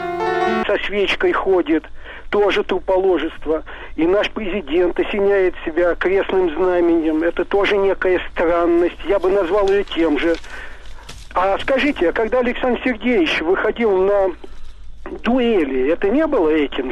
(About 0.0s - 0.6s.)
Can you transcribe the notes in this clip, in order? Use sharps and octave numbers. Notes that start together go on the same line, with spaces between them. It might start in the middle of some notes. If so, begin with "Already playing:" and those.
Already playing: F3 F4 F#4
A4
F#4
F4
F#4
A3